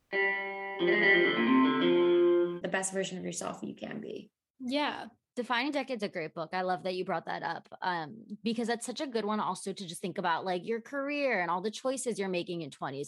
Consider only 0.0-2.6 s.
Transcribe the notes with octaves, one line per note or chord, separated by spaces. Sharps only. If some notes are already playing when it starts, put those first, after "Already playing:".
G3
F3
G3
G#3
G3
F3
D3
A#2
C3
D3
F3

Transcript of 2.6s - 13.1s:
the best version of yourself you can be. Yeah. Defining Decade's a great book. I love that you brought that up um, because that's such a good one also to just think about like your career and all the choices you're making in 20s.